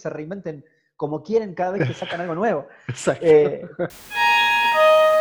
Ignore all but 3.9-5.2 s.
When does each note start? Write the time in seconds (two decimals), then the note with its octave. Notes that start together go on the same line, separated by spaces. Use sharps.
4.13 G#5 A#5
4.74 D#5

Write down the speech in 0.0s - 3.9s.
se reinventen como quieren cada vez que sacan algo nuevo. Exacto. Eh,